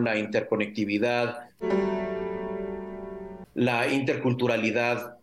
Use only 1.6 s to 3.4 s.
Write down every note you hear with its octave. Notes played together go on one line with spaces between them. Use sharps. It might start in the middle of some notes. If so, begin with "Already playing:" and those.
Already playing: F#3 G3 A3
G3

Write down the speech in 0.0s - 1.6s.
la interconectividad,